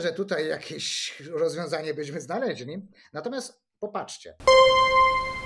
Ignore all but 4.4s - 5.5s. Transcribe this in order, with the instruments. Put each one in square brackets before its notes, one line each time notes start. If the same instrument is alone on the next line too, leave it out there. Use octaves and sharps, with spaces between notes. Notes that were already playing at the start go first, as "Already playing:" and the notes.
[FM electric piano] C5 [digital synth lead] C6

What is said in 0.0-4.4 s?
że tutaj jakieś rozwiązanie byśmy znaleźli. Natomiast popatrzcie,